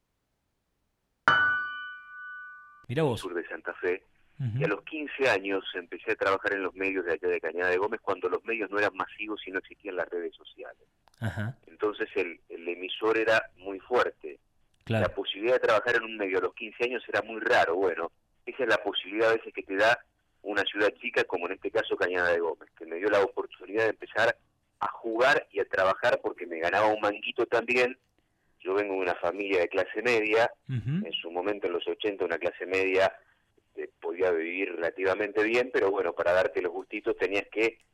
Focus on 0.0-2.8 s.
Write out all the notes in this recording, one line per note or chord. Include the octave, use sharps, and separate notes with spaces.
D6 F#6